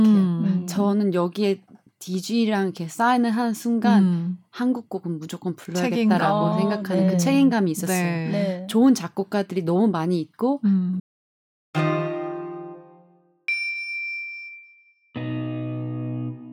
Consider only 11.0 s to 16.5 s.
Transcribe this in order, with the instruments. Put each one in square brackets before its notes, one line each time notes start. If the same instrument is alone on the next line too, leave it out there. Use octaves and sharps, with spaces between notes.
[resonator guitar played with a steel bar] D#3 F3 G4 D#5
[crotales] D7
[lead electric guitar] B2 D#4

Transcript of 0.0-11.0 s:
음. 저는 여기에 DG랑 이렇게 사인을 하는 순간 음. 한국 곡은 무조건 불러야겠다라고 책임감. 생각하는 그 네. 그 책임감이 있었어요. 네. 네. 좋은 작곡가들이 너무 많이 있고 음.